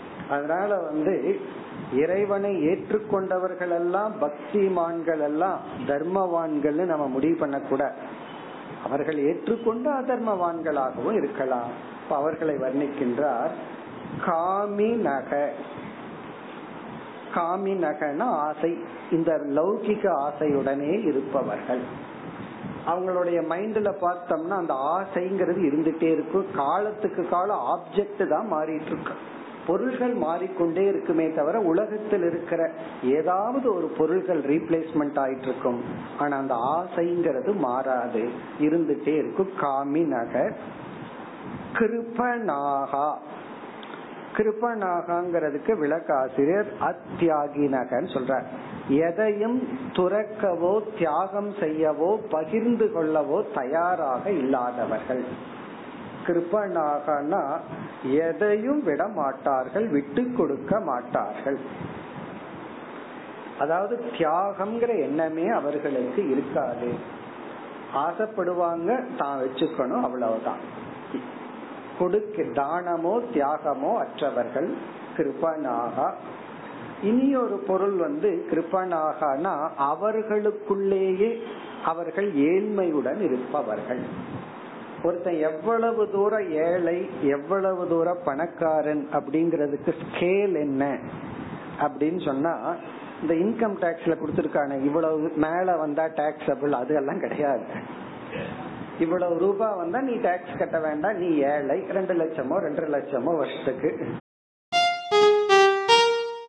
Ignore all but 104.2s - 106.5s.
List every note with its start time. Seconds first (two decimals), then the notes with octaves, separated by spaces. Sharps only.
104.73 F5
105.12 G#4
105.50 G4
105.89 A#4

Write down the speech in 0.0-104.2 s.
அதனால வந்து இறைவனை ஏற்றுக்கொண்டவர்கள் எல்லாம் பக்திமான்கள் எல்லாம் தர்மவான்கள் நம்ம முடிவு பண்ணக்கூடாது. அவர்கள் ஏற்றுக்கொண்டு அதர்மவான்களாகவும் இருக்கலாம். அவர்களை வர்ணிக்கின்றார் காமி நக காமினகன ஆசை. இந்த லௌகிக ஆசையுடனே இருப்பவர்கள். அவங்களுடைய மைண்ட்ல பார்த்தோம்னா அந்த ஆசைங்கிறது இருந்துட்டே இருக்கும். காலத்துக்கு காலம் ஆப்ஜெக்ட் தான் மாறிட்டு இருக்கு. பொருள்கள் மாறிக்கொண்டே இருக்குமே தவிர உலகத்தில் இருக்கிற ஏதாவது ஒரு பொருள்கள் ரீப்ளேஸ்மெண்ட் ஆயிட்டு இருக்கும் ஆனா அந்த ஆசைங்கிறது மாறாது. இருந்துட்டே இருக்கும். காமி நகர் கிருபனாகா கிருபனாகங்கிறதுக்கு விளக்காசிரியர் அத்தியாகி நகர்னு சொல்றார். எதையும் துறக்கவோ தியாகம் செய்யவோ பகிர்ந்து கொள்ளவோ தயாராக இல்லாதவர்கள். கிருபனாகனா எதையும் விட மாட்டார்கள் விட்டு கொடுக்க மாட்டார்கள். அதாவது தியாகம்ங்கிற எண்ணமே அவர்களுக்கு இருக்காது. ஆசைப்படுவாங்க தான் வச்சுக்கணும் அவ்வளவுதான். கொடுக்க தானமோ தியாகமோ அற்றவர்கள் கிருபனாகா. இனி ஒரு பொருள் வந்து கிருபனாகனா அவர்களுக்குள்ளேயே அவர்கள் ஏழ்மையுடன் இருப்பவர்கள். ஒருத்தன் எவ்வளவு தூரம் ஏழை எவ்வளவு தூரம் பணக்காரன் அப்படிங்கறதுக்கு ஸ்கேல் என்ன அப்படின்னு சொன்னா இந்த இன்கம் டாக்ஸ்ல கொடுத்துருக்கான இவ்வளவு மேல வந்தா டாக்ஸபிள் அதெல்லாம் கிடையாது. இவ்வளவு ரூபாய் வந்தா நீ டாக்ஸ் கட்ட வேண்டாம் நீ ஏழை ரெண்டு லட்சமோ ரெண்டரை லட்சமோ வருஷத்துக்கு.